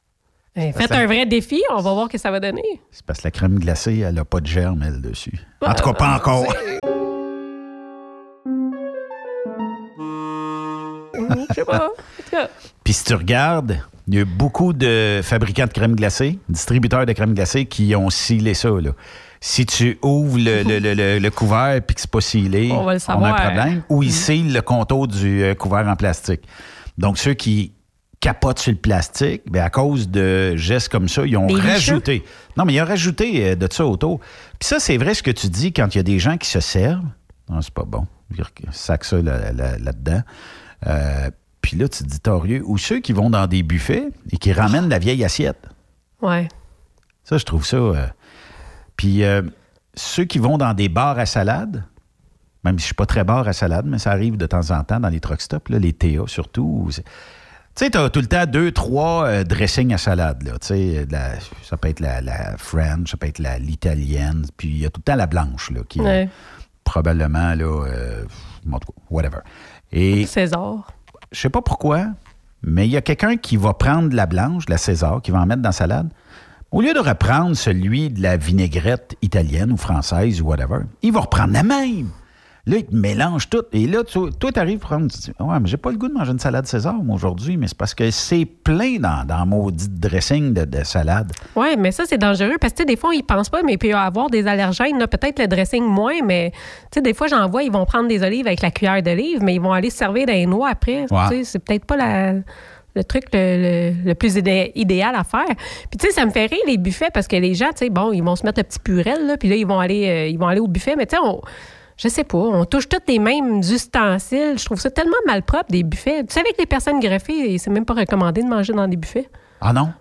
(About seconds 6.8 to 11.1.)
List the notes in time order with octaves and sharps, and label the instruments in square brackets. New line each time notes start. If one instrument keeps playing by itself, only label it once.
[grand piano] C#4 G4
[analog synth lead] C4
C#5
C5
A5
B4
A3
A#5
[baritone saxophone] D#3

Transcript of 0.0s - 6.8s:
eh, Faites un vrai défi, on va voir ce que ça va donner. C'est parce que la crème glacée, elle n'a pas de germe, elle, dessus. En tout cas, pas encore.